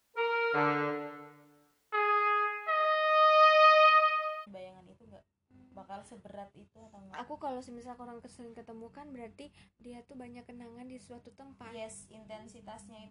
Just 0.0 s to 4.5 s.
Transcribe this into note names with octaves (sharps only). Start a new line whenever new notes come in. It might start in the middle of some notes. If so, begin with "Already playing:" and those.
A#4
D3
G#4
D#5